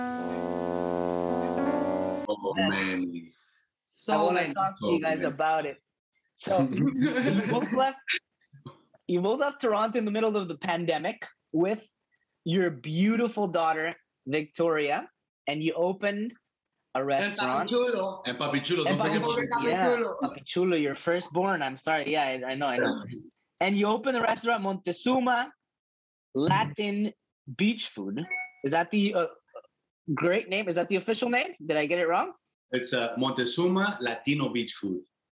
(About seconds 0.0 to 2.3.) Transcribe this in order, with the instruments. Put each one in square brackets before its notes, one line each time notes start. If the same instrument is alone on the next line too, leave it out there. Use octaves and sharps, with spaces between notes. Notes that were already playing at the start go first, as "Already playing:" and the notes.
Already playing: [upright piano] B3
[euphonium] F2
[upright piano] B3
C#4
D4
C#4
[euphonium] F#2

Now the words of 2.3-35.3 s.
Oh that man. I so want to talk to you Oh, guys man. about it. So you both left you both left Toronto in the middle of the pandemic with your beautiful daughter Victoria, and you opened a restaurant. Papichulo. And Papi Chulo, And don't Papi forget Chulo. Chulo. Yeah, Papichulo. Papi Chulo, your firstborn. I'm sorry. Yeah, I, I know, I know. And you opened the restaurant Montezuma Latin Beach Food. Is that the uh, great name? Is that the official name? Did I get it wrong? It's uh, Montezuma Latino Beach Food.